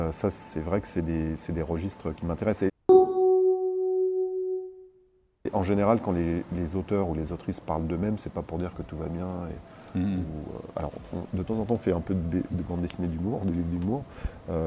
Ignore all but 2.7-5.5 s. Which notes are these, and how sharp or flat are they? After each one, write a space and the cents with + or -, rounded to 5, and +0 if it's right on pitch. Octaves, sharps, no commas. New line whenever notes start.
F#4 +15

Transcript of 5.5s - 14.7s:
Et en général, quand les, auteurs ou les autrices parlent d'eux-mêmes, c'est pas pour dire que tout va bien. Mmh. alors, de temps en temps, on fait un peu de, de bande dessinée d'humour, de livres d'humour